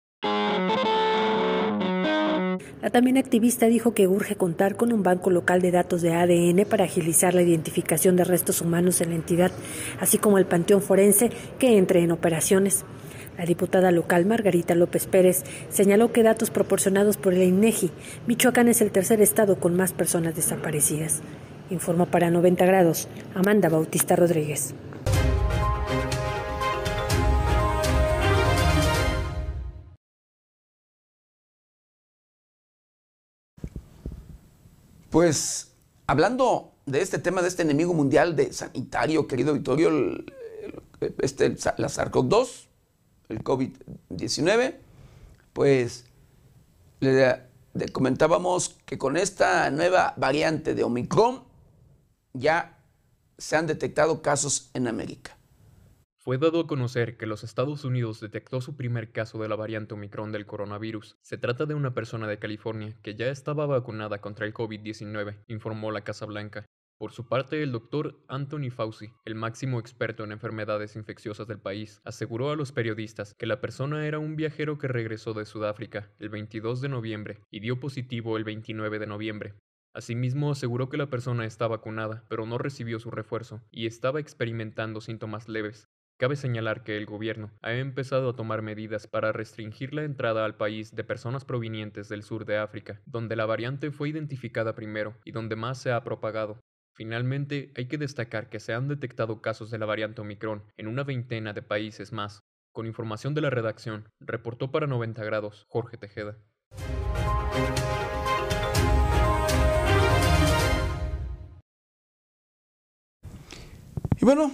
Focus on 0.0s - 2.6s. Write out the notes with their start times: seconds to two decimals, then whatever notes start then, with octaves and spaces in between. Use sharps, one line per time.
0.24 G#2 G#4
0.47 F#3
0.69 G#2 A4
0.77 C5
0.85 A4
0.92 F#3
1.14 G#2
1.36 F#3
1.59 G#2
1.81 F#3
2.04 G#2 D#4
2.27 F#3